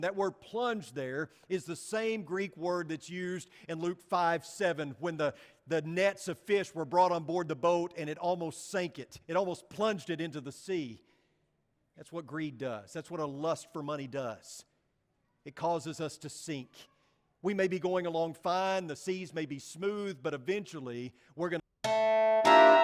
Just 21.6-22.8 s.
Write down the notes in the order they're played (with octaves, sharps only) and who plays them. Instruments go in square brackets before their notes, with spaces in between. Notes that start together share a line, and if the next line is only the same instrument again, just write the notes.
[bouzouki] A3
[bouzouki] A#3 F4 [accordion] D4 E4 G4 [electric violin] E5 A#5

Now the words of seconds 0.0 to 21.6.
That word plunge there is the same Greek word that's used in Luke 5 7 when the, the nets of fish were brought on board the boat and it almost sank it, it almost plunged it into the sea. That's what greed does, that's what a lust for money does. It causes us to sink we may be going along fine, the seas may be smooth, but eventually we're going